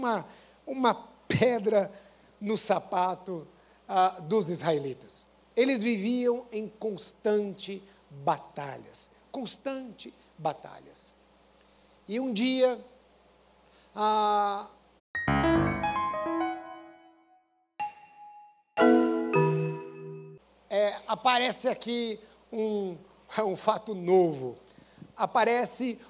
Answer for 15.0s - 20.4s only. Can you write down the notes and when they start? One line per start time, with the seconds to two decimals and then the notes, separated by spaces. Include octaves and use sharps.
15.15 A#6
15.28 C#2
15.43 E4
15.55 G1
15.67 C#7
15.83 G#5
15.96 C6
16.13 D#5
16.26 E4
16.41 F#5
17.80 G#5
18.77 B3 E4 A4 B4 E5 G#5
19.33 D#3 G4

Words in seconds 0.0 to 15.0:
uma, uma pedra no sapato ah, dos israelitas. Eles viviam em constante batalhas, constante batalhas. E um dia ah,